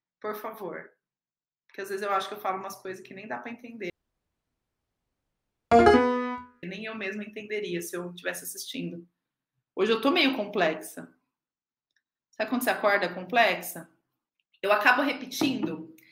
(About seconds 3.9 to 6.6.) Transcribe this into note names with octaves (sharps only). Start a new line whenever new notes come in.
A#3
F4
G#4
B3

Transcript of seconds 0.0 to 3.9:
por favor. Porque às vezes eu acho que eu falo umas coisas que nem dá para entender,